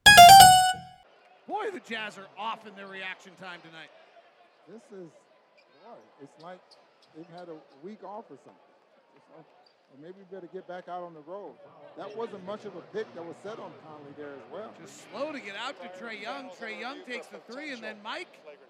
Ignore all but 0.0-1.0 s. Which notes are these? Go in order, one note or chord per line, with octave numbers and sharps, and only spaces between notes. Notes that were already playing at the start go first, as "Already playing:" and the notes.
G#5
F5
G5
F#5